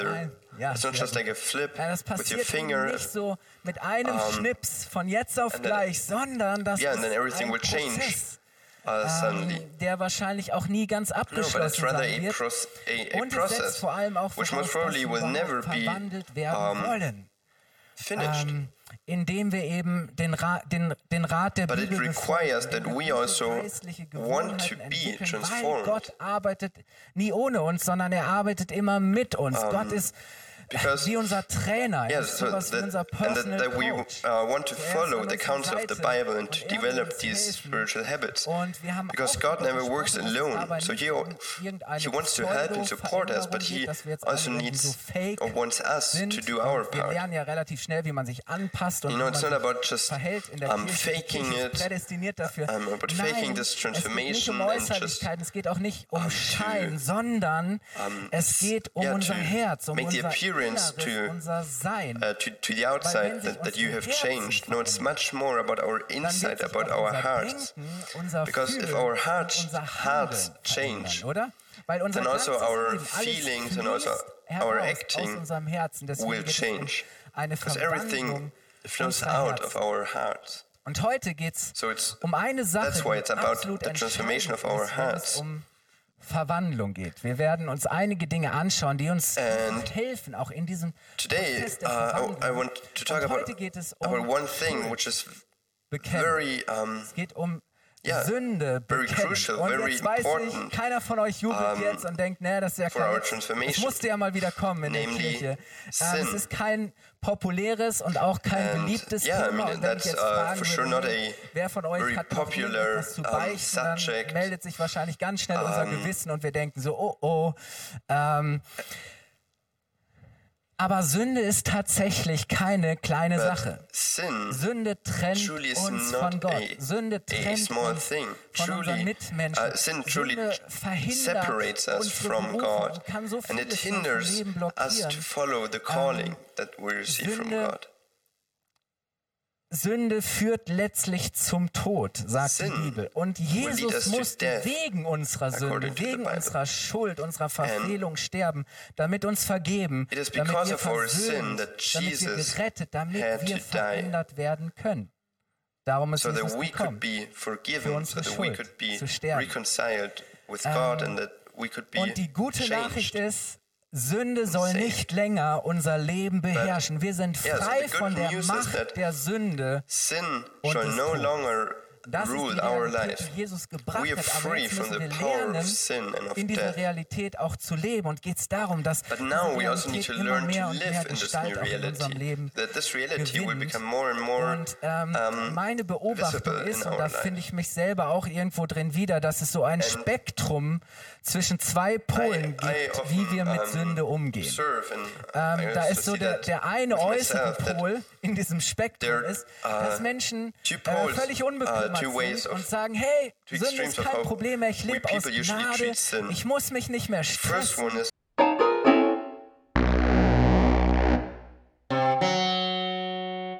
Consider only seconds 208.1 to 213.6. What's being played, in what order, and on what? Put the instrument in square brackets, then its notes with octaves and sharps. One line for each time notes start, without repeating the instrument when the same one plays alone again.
[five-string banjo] D#4 C#5 F5 G5 A5
F4 G#4 A#4 B4
C4 C#4 E4 F#4 A4
[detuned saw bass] B1
[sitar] C3
F#3